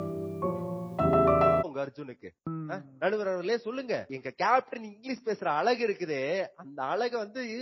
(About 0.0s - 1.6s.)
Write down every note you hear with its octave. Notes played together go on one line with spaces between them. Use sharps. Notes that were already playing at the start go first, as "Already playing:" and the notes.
Already playing: G2 E3 G3 D5 D6
A#2 F3 C#5 C#6
E2 C#3 E3 G3 E5 E6
E5 E6
D5 D6
E5 E6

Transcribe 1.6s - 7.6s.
உங்க அர்ஜுனுக்கு? நடுவர் சொல்லுங்க. எங்க கேப்டன் இங்கிலீஷ் பேசுற அழகு இருக்குதே. அந்த அழகை வந்து